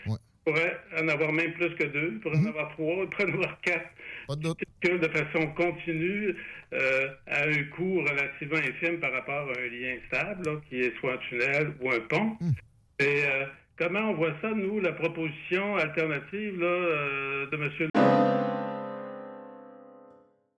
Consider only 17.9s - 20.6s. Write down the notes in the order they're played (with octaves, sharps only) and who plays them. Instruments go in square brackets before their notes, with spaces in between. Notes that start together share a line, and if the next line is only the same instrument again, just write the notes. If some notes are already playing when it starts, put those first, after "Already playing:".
[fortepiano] C#3 G#3 B3 C4 D4